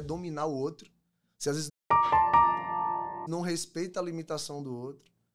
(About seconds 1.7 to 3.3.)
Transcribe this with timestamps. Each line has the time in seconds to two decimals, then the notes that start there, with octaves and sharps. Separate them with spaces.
1.90 A#5 D6
2.12 A5 C6
2.33 A#5 D6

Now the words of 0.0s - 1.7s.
dominar o outro, você às vezes